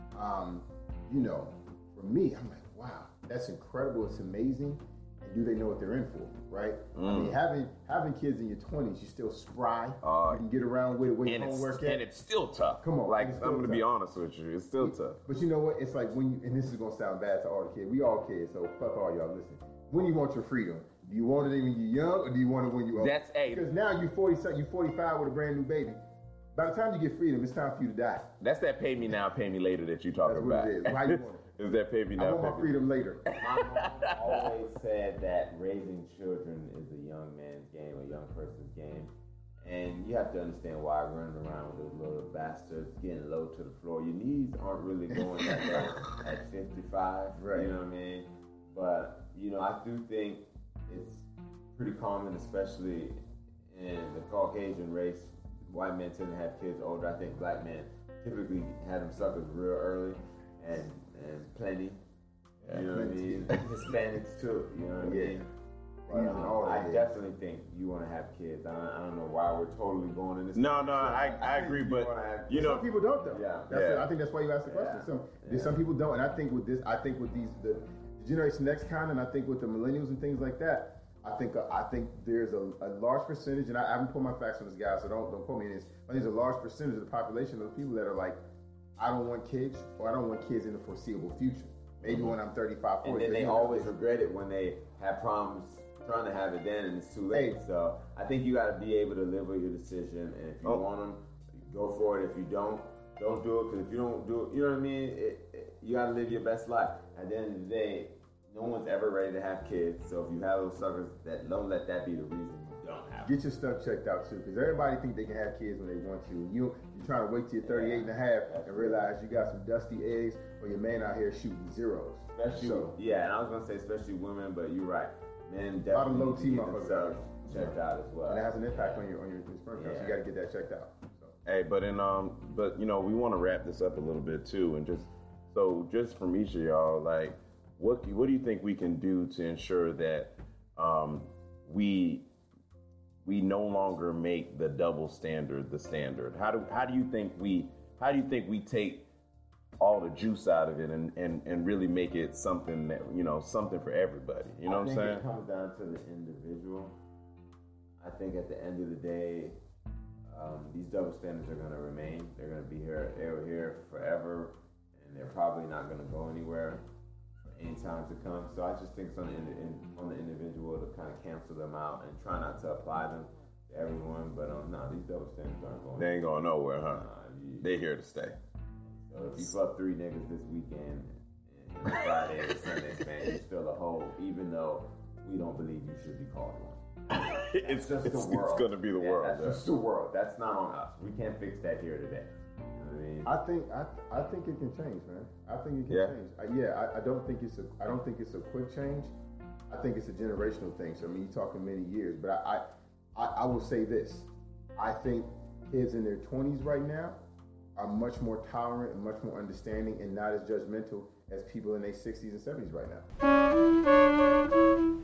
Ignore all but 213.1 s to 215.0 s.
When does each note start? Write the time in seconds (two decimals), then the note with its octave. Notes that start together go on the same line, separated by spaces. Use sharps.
213.22 C#4 D5
213.54 E4
213.87 D4 C#5
214.19 C#5
214.51 E4 C#5